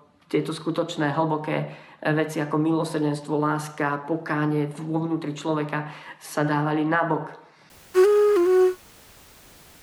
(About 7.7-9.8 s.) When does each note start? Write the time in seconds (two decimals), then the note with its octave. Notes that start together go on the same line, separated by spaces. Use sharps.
7.95 F#4
8.05 G#4
8.36 F4
8.46 F#4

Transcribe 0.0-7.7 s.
tieto skutočné hlboké veci ako milosrdenstvo, láska, pokánie vo vnútri človeka sa dávali nabok.